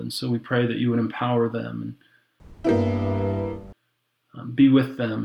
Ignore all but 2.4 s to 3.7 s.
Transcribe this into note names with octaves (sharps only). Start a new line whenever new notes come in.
G2 A#3 B3 E4